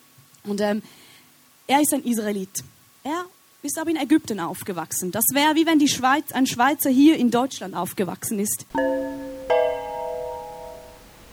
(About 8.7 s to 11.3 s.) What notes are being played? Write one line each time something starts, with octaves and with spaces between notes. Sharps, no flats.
C#4 C5
B4 D#5 E5 G#5 A#5